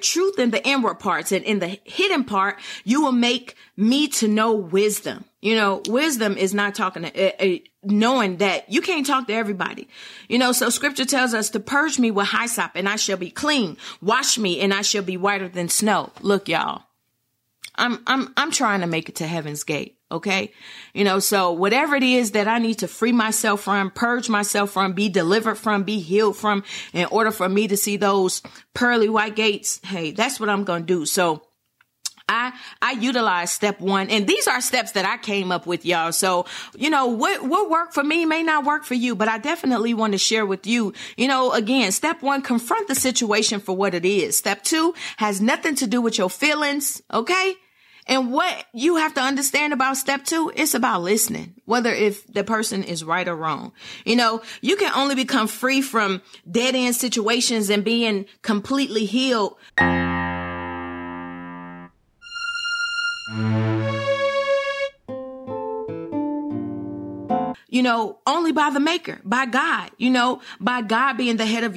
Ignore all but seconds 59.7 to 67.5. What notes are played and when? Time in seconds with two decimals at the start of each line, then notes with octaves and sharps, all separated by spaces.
59.78 F2 G#5 A#6
62.21 F6
63.26 A2
63.75 C#5
65.08 C4
65.47 C4 A4
65.88 E3
66.12 D4
66.50 G2 A#2
67.29 E2 E3 A3 C4 F5 F#5